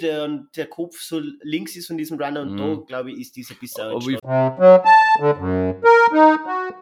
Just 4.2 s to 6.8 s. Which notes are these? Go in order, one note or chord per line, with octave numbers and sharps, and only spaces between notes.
C3
F#3
A5
D3
F#2
A#4
D#4
F#4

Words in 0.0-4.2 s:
der, der Kopf so links ist von diesem Runner und Mhm. da, glaube ich, ist dieser bisschen Aber ich